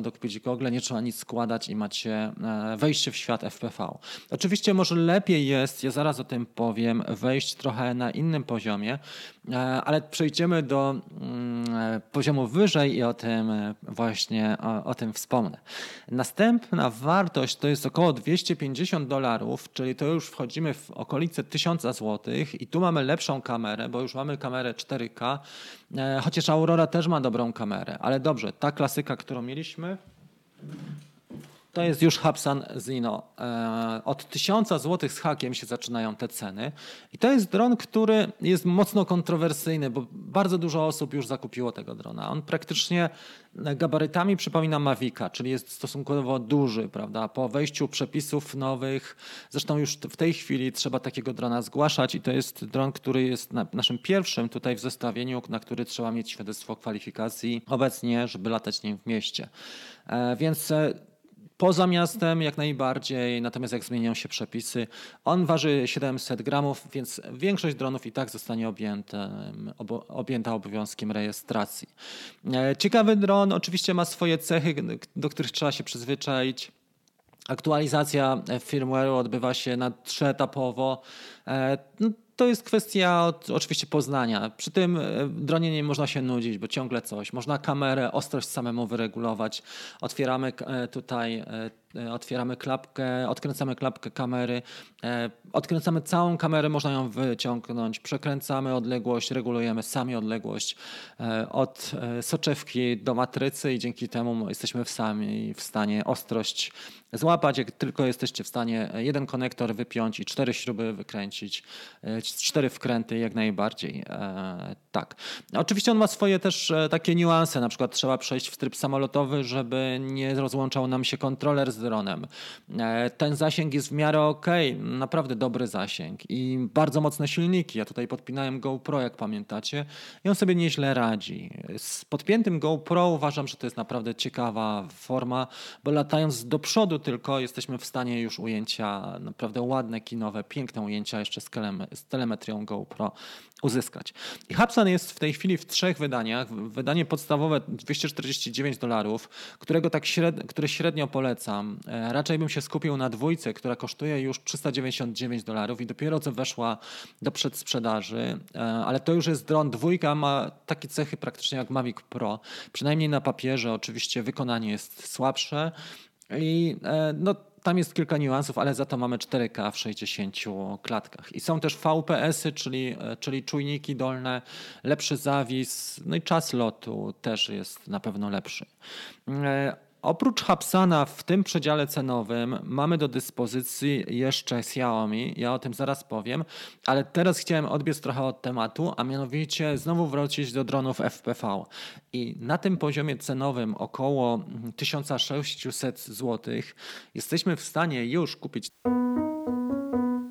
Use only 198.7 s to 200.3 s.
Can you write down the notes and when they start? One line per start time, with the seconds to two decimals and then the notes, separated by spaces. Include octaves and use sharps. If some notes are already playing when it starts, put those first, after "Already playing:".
198.85 B3
199.16 D#4
199.47 B3
199.70 C#4
199.93 B3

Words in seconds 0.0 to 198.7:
dokupić gogle, nie trzeba nic składać i macie wejście w świat FPV. Oczywiście może lepiej jest, ja zaraz o tym powiem, wejść trochę na innym poziomie, ale przejdziemy do mm, poziomu wyżej i o tym właśnie o, o, tym wspomnę. Następna wartość to jest około 250 dolarów, czyli to już wchodzimy w okolice 1000 zł i tu mamy lepszą kamerę, bo już mamy kamerę 4K, e, chociaż Aurora też ma dobrą kamerę, ale dobrze, ta klasyka, którą mieliśmy to jest już Hapsan Zino. E, od 1000 zł z hakiem się zaczynają te ceny. I to jest dron, który jest mocno kontrowersyjny, bo bardzo dużo osób już zakupiło tego drona. On praktycznie gabarytami przypomina Mavica, czyli jest stosunkowo duży, prawda? Po wejściu przepisów nowych, zresztą już w tej chwili trzeba takiego drona zgłaszać i to jest dron, który jest naszym pierwszym tutaj w zestawieniu, na który trzeba mieć świadectwo kwalifikacji obecnie, żeby latać nim w mieście. E, więc e, Poza miastem jak najbardziej, natomiast jak zmienią się przepisy, on waży 700 gramów, więc większość dronów i tak zostanie objęta, objęta obowiązkiem rejestracji. E, ciekawy dron oczywiście ma swoje cechy, do których trzeba się przyzwyczaić. Aktualizacja firmware'u odbywa się na trzyetapowo. E, no, to jest kwestia oczywiście poznania. Przy tym e, dronie nie można się nudzić, bo ciągle coś. Można kamerę, ostrość samemu wyregulować. Otwieramy e, tutaj E, otwieramy klapkę, odkręcamy klapkę kamery, e, odkręcamy całą kamerę, można ją wyciągnąć, przekręcamy odległość, regulujemy sami odległość e, od soczewki do matrycy i dzięki temu jesteśmy sami w stanie ostrość złapać, jak tylko jesteście w stanie jeden konektor wypiąć i cztery śruby wykręcić, cztery wkręty jak najbardziej. Tak. Oczywiście on ma swoje też takie niuanse, na przykład trzeba przejść w tryb samolotowy, żeby nie rozłączał nam się kontroler z dronem. E, ten zasięg jest w miarę ok, naprawdę dobry zasięg i bardzo mocne silniki. Ja tutaj podpinałem GoPro, jak pamiętacie, i on sobie nieźle radzi. Z podpiętym GoPro uważam, że to jest naprawdę ciekawa forma, bo latając do przodu tylko jesteśmy w stanie już ujęcia, naprawdę ładne, kinowe, piękne ujęcia jeszcze z telemetrią GoPro uzyskać. I Hubsan jest w tej chwili w trzech wydaniach. Wydanie podstawowe 249 dolarów, którego tak średnio, które średnio polecam. E, raczej bym się skupił na dwójce, która kosztuje już 399 dolarów i dopiero co weszła do przedsprzedaży, e, ale to już jest dron dwójka, ma takie cechy praktycznie jak Mavic Pro. Przynajmniej na papierze oczywiście wykonanie jest słabsze i e, no tam jest kilka niuansów, ale za to mamy 4K w 60 klatkach. I są też VPS-y, czyli, czyli czujniki dolne, lepszy zawis, no i czas lotu też jest na pewno lepszy. Oprócz Hapsana w tym przedziale cenowym mamy do dyspozycji jeszcze Xiaomi, ja o tym zaraz powiem, ale teraz chciałem odbiec trochę od tematu, a mianowicie znowu wrócić do dronów FPV. I na tym poziomie cenowym około 1600 zł jesteśmy w stanie już kupić